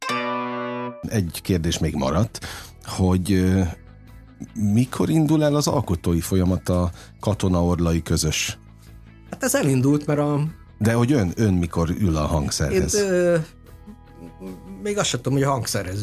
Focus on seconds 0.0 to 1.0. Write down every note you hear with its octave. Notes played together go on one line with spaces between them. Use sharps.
C5
B2 D5